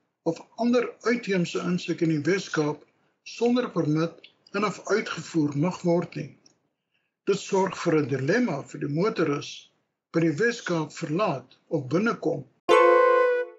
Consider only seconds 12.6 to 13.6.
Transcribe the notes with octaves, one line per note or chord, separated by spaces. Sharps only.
F4 A4 B4 C5 C#6